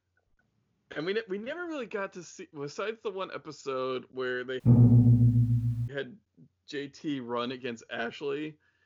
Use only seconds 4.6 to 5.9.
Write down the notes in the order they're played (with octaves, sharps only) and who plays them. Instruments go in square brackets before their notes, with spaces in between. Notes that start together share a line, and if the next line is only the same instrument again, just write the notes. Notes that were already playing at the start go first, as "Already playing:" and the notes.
[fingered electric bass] B1 A#2 A3 B3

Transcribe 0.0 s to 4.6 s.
and we ne- we never really got to see besides the one episode where they